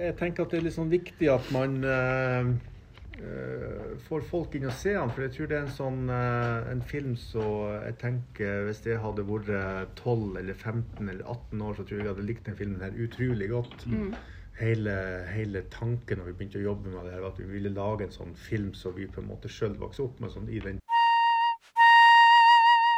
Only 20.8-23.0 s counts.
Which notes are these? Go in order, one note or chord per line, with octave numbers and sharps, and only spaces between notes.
A#5
A#5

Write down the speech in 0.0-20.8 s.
Jeg tenker at det er litt sånn viktig at man eh, eh, får folk inn og se den. For jeg tror det er en sånn eh, en film så jeg tenker Hvis jeg hadde vært 12 eller 15 eller 18 år, så tror jeg jeg hadde likt den filmen her utrolig godt. Mm. Hele, hele tanken når vi begynte å jobbe med det her, var at vi ville lage en sånn film som vi på en måte sjøl vokste opp med, sånn i den